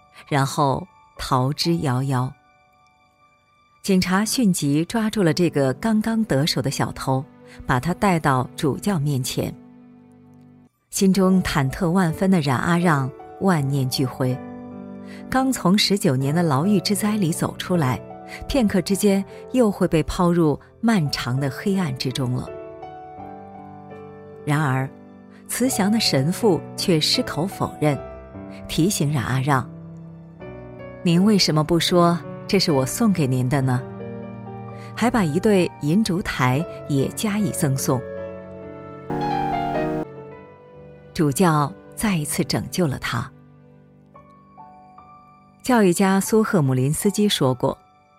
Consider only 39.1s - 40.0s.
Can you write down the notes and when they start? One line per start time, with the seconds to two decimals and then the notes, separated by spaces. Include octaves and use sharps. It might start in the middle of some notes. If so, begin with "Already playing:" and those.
Already playing: D3 F#3 A#3 G#5
39.21 G#5
39.30 G5
39.52 F5
39.74 D#3 F#3 A#3 D#5